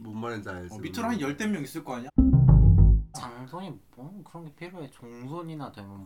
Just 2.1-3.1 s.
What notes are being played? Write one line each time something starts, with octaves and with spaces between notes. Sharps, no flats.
C2 C4
C3 D#3
G#1 D#3
F#2 E3
G#1 D#3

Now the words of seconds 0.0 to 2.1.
뭔 말인지 알지. 어, 밑으로 한 열댓 명 있을 거 아니야.